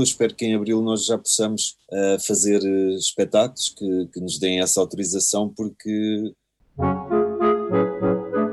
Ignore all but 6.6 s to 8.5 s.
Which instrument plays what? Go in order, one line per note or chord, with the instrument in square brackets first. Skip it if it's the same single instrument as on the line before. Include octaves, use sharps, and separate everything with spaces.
[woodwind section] F2 C#3 F#3 C#4 F#4
A3 F4 G#4
A3 F4 G#4
A2 F#3 C#4 G#4 B4
A2 F#3 C#4 G#4 B4
A3 D4 G#4 B4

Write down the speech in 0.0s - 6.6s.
Eu espero que em abril nós já possamos fazer espetáculos que, que nos deem essa autorização, porque